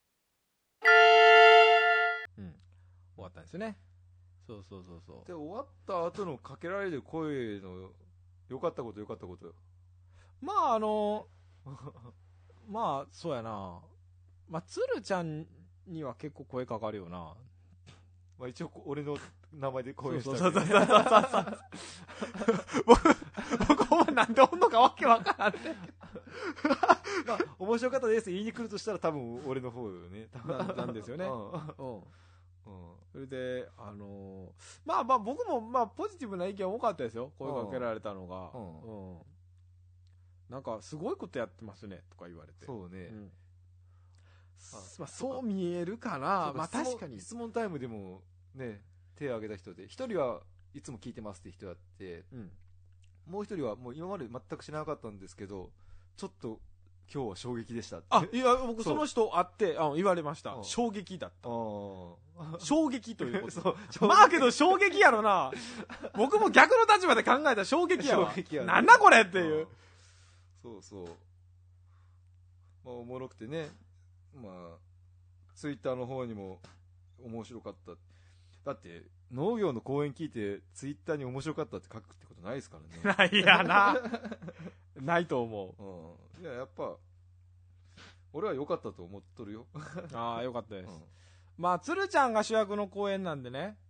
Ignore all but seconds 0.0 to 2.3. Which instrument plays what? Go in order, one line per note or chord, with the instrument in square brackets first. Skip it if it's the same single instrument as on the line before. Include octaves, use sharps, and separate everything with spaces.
[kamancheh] A4 F5 [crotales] F6 A6 B6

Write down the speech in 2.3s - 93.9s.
うん。終わったんですよね。そうそうそうそう。で、終わった後のかけられる声の、良かったこと良かったことよ。まあ、あの、まあ、そうやな。まあ、鶴ちゃんには結構声かかるよな。まあ一応、俺の名前で声したそうそうそうそうそう。僕、僕ほんまなんでおんのかわけわからんね。まあ、面白かったです言いに来るとしたら多分俺の方よね。ななんですよねうんうん。うんそれで、あのーまあまあ僕もまあポジティブな意見多かったですよ。声かけられたのが。うんうん。なんか、すごいことやってますね、とか言われて。そうね。うんまあ、そう見えるかな。まあ確かに。質問タイムでもね、手を挙げた人で、一人はいつも聞いてますって人だって、うん。もう一人はもう今まで全く知らなかったんですけど、ちょっと今日は衝撃でした。あ、いや、僕その人会って、あ言われましたう。ん衝撃だった。衝撃ということ。そう、まあけど衝撃やろな。僕も逆の立場で考えたら衝撃やわ。衝撃やねなんだこれっていう。そうそう。まあ、おもろくてね。まあ、ツイッターの方にも面白かった。だって、農業の講演聞いて、ツイッターに面白かったって書くってことないですからね。ないやな。ないと思うん。いや、やっぱ、俺は良かったと思っとるよ。う。ああ、よかったです。うんまあ、鶴ちゃんが主役の公演なんでね。